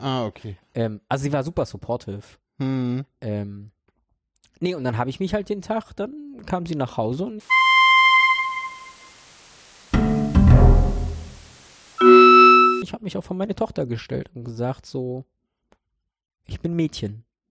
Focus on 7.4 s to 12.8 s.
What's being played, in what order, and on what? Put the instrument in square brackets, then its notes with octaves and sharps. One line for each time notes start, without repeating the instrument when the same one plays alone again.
[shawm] C6
[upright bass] D3 A3
E1 G3
D#1 C#3
[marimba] B3 F#4 [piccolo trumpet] E6